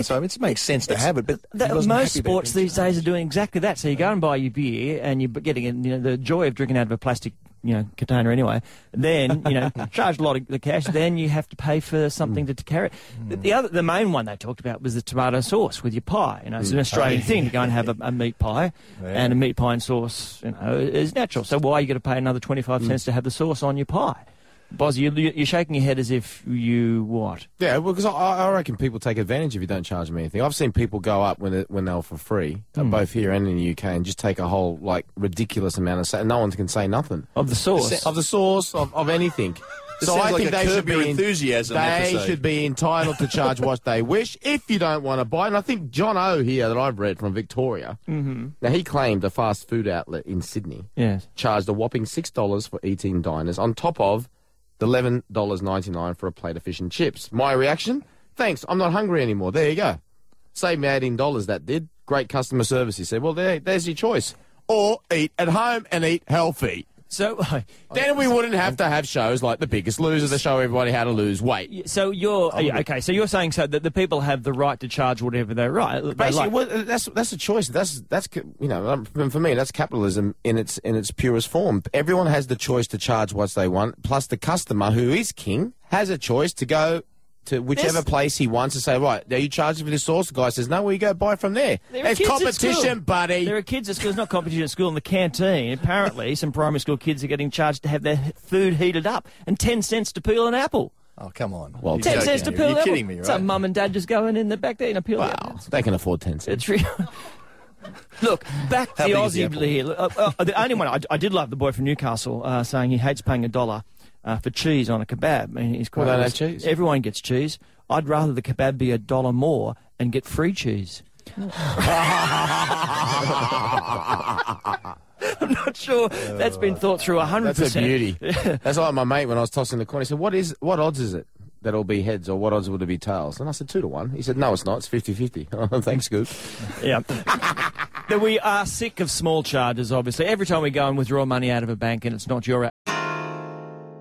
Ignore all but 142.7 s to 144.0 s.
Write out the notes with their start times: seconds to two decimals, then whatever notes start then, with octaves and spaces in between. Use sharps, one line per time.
142.87 D#3 A3 C4 F4 F#4 G#4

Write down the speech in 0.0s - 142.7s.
So it makes sense to have it, but That- most sports these days are doing exactly that. So you go and buy your beer, and you're getting you know, the joy of drinking out of a plastic you know container anyway. Then you know charge a lot of the cash. Then you have to pay for something hmm. to, to carry. it. Hmm. The, the other, the main one they talked about was the tomato sauce with your pie. You know, it's an hmm. Australian oh, thing to go and have a, a meat pie, and a meat pie and sauce. You know, is natural. So why are you going to pay another twenty five cents to have the sauce on your pie? Boz, you, you're shaking your head as if you what? Yeah, well, because I, I reckon people take advantage if you don't charge them anything. I've seen people go up when it, when they were for free, uh, both here and in the UK, and just take a whole like ridiculous amount of, sa- and no one can say nothing Of the sauce. of the source of, of anything. So I like think they should be Enthusiasm They episode. should be entitled to charge what they wish if you don't want to buy. And I think John O here that I've read from Victoria. Mm-hmm. Now he claimed a fast food outlet in Sydney Yes. charged a whopping six dollars for eating diners on top of the eleven dollars ninety nine for a plate of fish and chips. My reaction? Thanks, I'm not hungry anymore. There you go. Saved me eighteen dollars. That did. Great customer service. He said, "Well, there, there's your choice. Or eat at home and eat healthy." So. Then we wouldn't have to have shows like The Biggest Loser to show everybody how to lose weight. So you're okay. So you're saying so that the people have the right to charge whatever they right. they Basically, like. well, that's that's a choice. That's that's you know, um, for me, that's capitalism in its in its purest form. Everyone has the choice to charge what they want. Plus, the customer, who is king, has a choice to go to whichever There's- place he wants to say, right, are you charging for this sauce? The guy says, no, well, you go buy from there. There It's competition, buddy. There are kids at school. It's not competition at school in the canteen. Apparently, some primary school kids are getting charged to have their food heated up and ten cents to peel an apple. Oh, come on. Well, You're Ten joking, cents to peel an You're apple. kidding me, right? Some mum and dad just going in the back there and peel the wow, apple. they can afford 10 cents. It's real. Look, back to the big Aussie apple? here. Uh, uh, the only one I, I did love the boy from Newcastle uh, saying he hates paying a dollar uh, for cheese on a kebab. And his quote Well, they don't was, have cheese. Everyone gets cheese. I'd rather the kebab be a dollar more and get free cheese. I'm not sure that's been thought through hundred That's a percent. beauty. That's like my mate when I was tossing the coin. He said, "What is? What odds is it that it'll be heads, or what odds would it be tails?" And I said, two to one." He said, "No, it's not. It's 50-50. Oh, Thanks, Scoop. Yeah. That we are sick of small charges, obviously. Every time we go and withdraw money out of a bank and it's not your